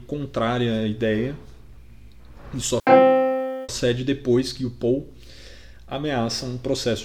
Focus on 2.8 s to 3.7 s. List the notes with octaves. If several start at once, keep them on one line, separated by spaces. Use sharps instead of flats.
C4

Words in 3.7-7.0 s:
cede depois que o Paul ameaça um processo